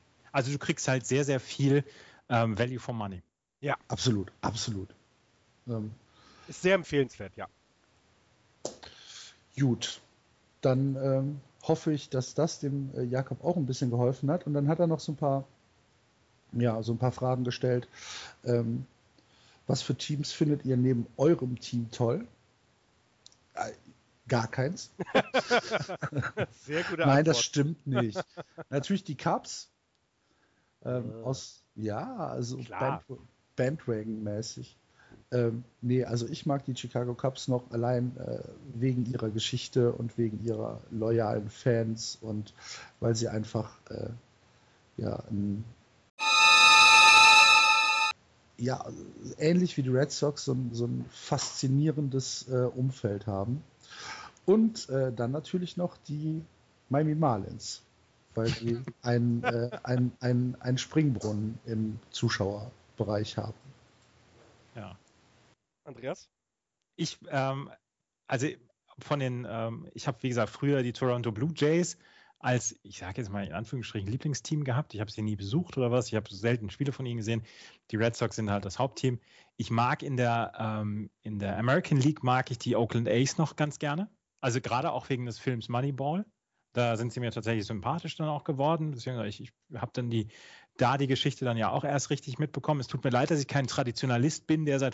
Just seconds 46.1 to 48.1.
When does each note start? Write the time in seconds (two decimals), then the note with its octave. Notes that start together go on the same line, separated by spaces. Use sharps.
46.22 A5 D#6 E6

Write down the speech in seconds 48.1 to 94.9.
ja, ähnlich wie die Red Sox so ein, so ein faszinierendes äh, Umfeld haben. Und äh, dann natürlich noch die Miami Marlins, weil sie einen äh, ein, ein, ein Springbrunnen im Zuschauerbereich haben. Ja. Andreas? Ich, ähm, also von den, ähm, ich habe wie gesagt früher die Toronto Blue Jays als, ich sage jetzt mal in Anführungsstrichen, Lieblingsteam gehabt. Ich habe sie nie besucht oder was. Ich habe selten Spiele von ihnen gesehen. Die Red Sox sind halt das Hauptteam. Ich mag in der, ähm, in der American League mag ich die Oakland A's noch ganz gerne. Also gerade auch wegen des Films Moneyball. Da sind sie mir tatsächlich sympathisch dann auch geworden. Deswegen, ich, ich habe dann die, da die Geschichte dann ja auch erst richtig mitbekommen. Es tut mir leid, dass ich kein Traditionalist bin, der seit